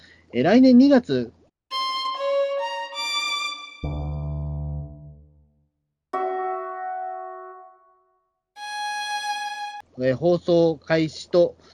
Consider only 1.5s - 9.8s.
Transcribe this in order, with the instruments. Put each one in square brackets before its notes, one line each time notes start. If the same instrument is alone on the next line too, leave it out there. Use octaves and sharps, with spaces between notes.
[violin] C6
C#5
A#5
D6
[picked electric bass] D2
[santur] F#4 E5
[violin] G#5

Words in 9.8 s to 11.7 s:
えー放送開始と、